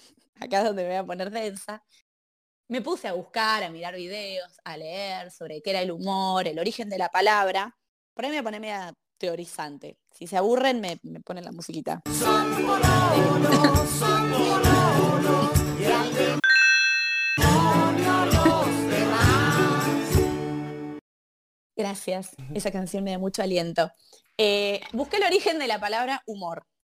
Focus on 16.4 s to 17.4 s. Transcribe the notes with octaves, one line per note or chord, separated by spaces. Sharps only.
G6
A#6
E7
F#6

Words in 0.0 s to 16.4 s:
acá es donde me voy a poner densa, me puse a buscar, a mirar videos, a leer sobre qué era el humor, el origen de la palabra. Por ahí me pone media teorizante. Si se aburren, me, me ponen la musiquita.